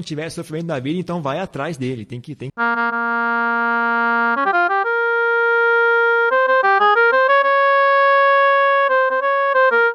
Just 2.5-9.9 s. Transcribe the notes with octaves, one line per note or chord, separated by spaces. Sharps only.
A#3
A#3
A#3
C#4
G4
F4
G4
A#4
C5
C5
G4
G#4
A#4
C5
C#5
C#5
C5
C5
C#5
C5
A#4